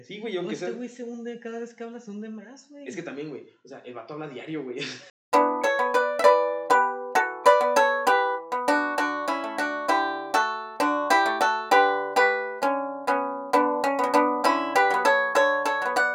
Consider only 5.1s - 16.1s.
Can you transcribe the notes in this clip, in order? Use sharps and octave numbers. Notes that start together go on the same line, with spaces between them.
E3 B3 D4
A4 C#5
B3
B4 D5
E5
E3 B4 D5
B3 G4 B4
E3 F#4 A4
B4 D5
B3
A4 C#5
E3 G4 B4
B3
D4 F#4
D3 D4 F#4
C#4 E4
A3
D4 F#4
D3 E4 G4
A3 F#4 A4
D3 D4 F#4
E4 G4
A3
F#4 A4
D3 G4 B4
A3 G4 B4
D3 C#4
F#3 B3 C#4
D3 B3 D4
C#4
F#3 B3
B3 D4
D3 C#4 E4
G4 B4
F#3 B3
A4 C#5
D3 A4 C#5
A4 C#5
F#3 B3
D5 F#5